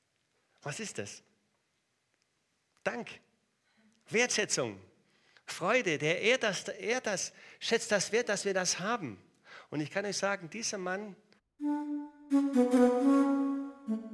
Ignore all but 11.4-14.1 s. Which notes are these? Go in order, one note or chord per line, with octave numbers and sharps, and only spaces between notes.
D4
C#4
B3
C4
B3
C#4
A3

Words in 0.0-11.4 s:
Was ist das? Dank, Wertschätzung, Freude. Der ehrt das, ehrt das, schätzt das wert, dass wir das haben. Und ich kann euch sagen, dieser Mann,